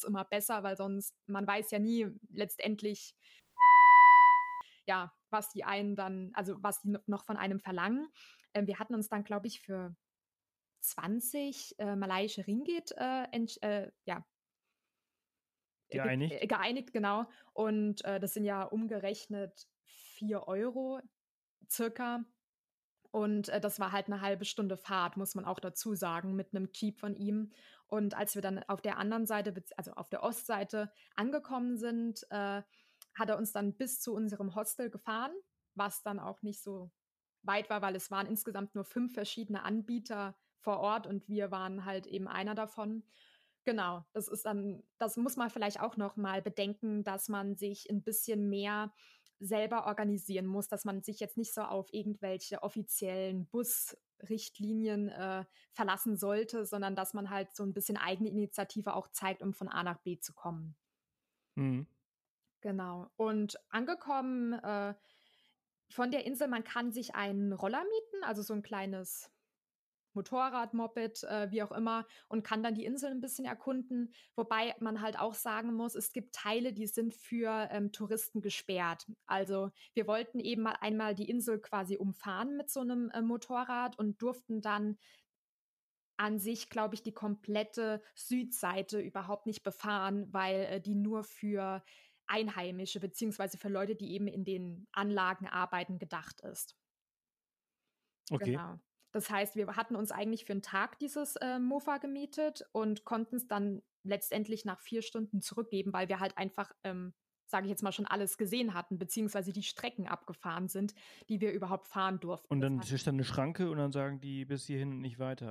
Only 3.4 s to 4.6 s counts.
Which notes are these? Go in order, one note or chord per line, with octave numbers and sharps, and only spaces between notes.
B5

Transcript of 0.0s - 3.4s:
immer besser, weil sonst, man weiß ja nie letztendlich,